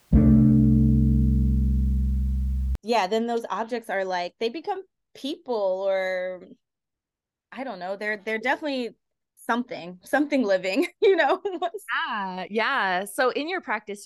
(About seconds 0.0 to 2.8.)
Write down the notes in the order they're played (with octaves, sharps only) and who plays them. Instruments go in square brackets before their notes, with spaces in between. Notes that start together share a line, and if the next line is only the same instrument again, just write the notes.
[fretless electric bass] C2 A3 D4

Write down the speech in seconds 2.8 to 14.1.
yeah then those objects are like they become people or I don't know. They're they're definitely something, something living, you know. yeah, yeah. So in your practice,